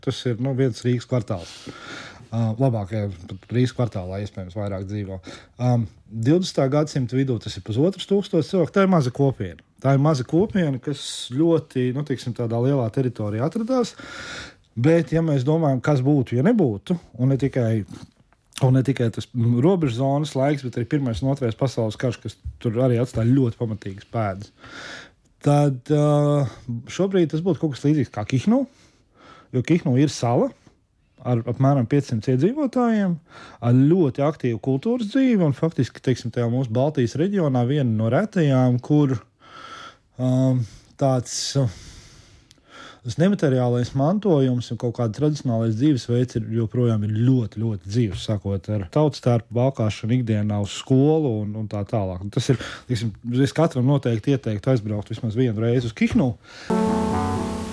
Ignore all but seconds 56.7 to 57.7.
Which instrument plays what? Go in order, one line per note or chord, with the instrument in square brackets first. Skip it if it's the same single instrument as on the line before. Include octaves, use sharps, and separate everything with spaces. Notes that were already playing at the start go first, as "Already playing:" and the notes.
Already playing: [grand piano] F#3 A3
[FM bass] E2
F#2
E2